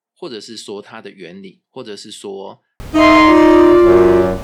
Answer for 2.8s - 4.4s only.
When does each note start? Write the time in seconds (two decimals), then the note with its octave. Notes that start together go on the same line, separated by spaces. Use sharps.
2.95 D#4 D#5 E5 C6
3.27 F4 D5
3.83 F#2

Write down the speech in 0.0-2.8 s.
或者是说它的原理，或者是说